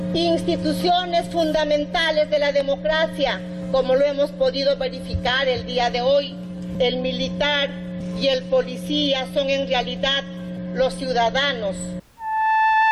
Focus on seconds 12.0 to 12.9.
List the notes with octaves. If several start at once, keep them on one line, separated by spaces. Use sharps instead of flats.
A5